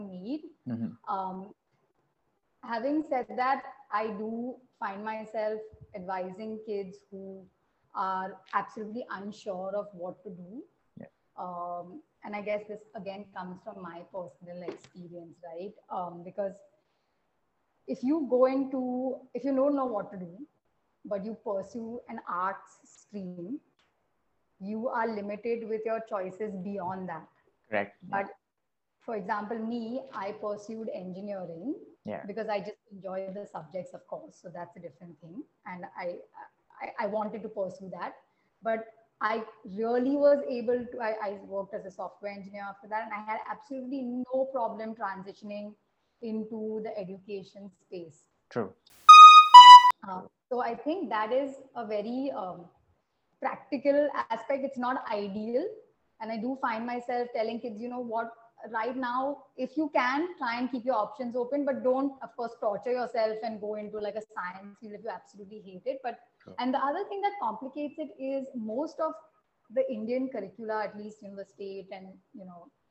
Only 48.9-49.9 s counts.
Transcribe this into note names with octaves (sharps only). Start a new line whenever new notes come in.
D#6
B5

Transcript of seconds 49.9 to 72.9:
Uh, so I think that is a very um, practical aspect it's not ideal and i do find myself telling kids you know what right now if you can try and keep your options open but don't of course torture yourself and go into like a science field if you absolutely hate it but sure. and the other thing that complicates it is most of the indian curricula at least in the state and you know